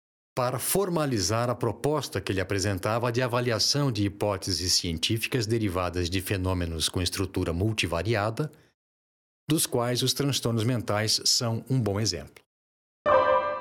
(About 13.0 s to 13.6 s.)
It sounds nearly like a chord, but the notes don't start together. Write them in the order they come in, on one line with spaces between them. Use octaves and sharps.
D5 D6 C5 B5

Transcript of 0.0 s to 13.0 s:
para formalizar a proposta que ele apresentava de avaliação de hipóteses científicas derivadas de fenômenos com estrutura multivariada, dos quais os transtornos mentais são um bom exemplo.